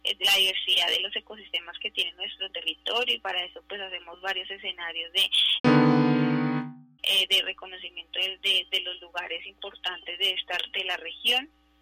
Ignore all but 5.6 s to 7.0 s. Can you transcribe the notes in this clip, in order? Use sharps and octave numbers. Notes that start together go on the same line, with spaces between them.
D3 D#3 B3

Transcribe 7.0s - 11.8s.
de reconocimiento de, de, los lugares importantes de, esta, de la región.